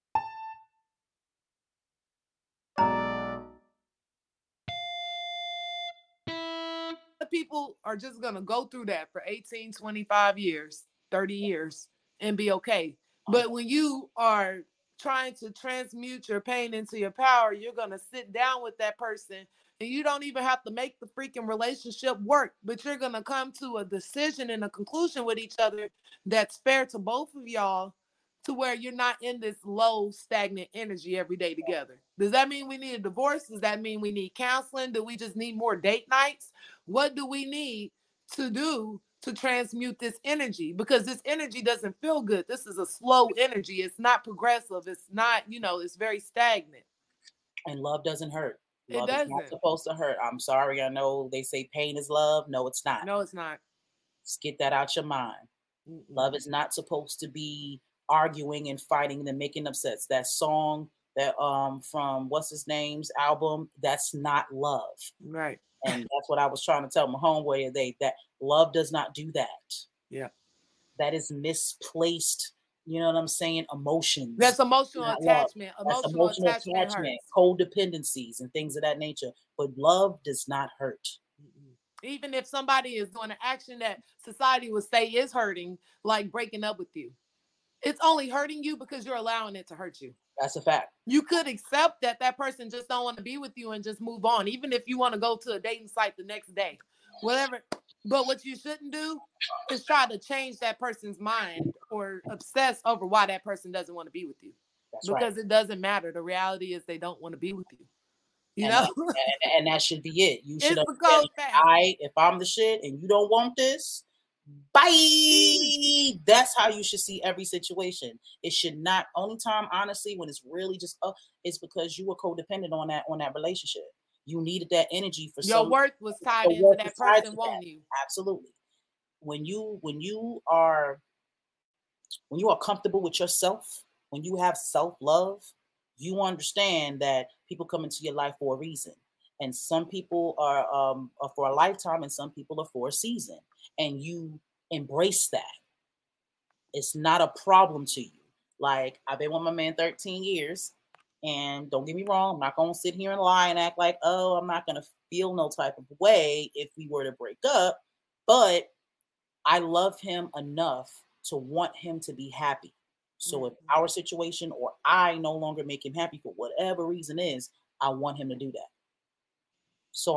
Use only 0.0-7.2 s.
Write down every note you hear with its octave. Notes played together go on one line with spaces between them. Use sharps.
A5
B1 G#3 D5 A#5
F5
E4